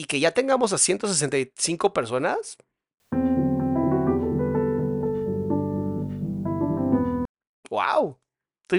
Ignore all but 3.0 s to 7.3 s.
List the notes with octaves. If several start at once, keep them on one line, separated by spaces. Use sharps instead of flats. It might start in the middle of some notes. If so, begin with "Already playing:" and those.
E2 C4
D3 F#3
E2 C4
E4
D3 F#3
F#4
E2 G4
A4
D3 G3
B4
E2 A4
D3 G3 A4
G1 A4
G2 F#3
G1 D4
G2 F#3
G1
G2 E3 G3
G1 E4
D4
G2 E3 G3
C4
E1 B3